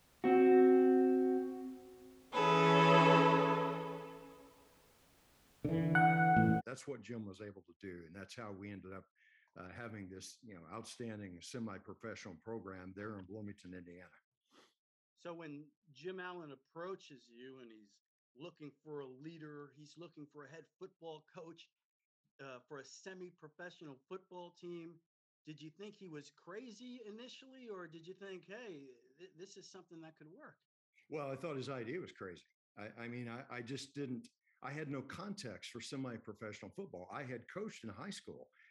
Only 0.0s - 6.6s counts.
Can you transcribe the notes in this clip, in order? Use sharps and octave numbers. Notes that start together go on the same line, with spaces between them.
C4 F#4
E3 C#4 G#4 A4 B4
D3 E3
F#5
A1 A2